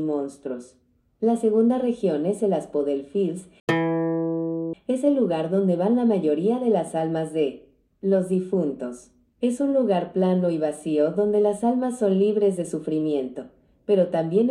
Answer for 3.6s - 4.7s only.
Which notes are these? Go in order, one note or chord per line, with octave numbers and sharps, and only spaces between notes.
E3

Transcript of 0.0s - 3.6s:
y monstruos. La segunda región es el Aspodelfils,